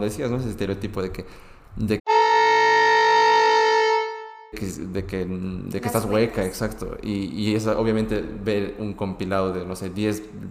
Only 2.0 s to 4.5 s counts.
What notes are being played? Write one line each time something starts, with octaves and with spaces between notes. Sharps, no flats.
A4 A#5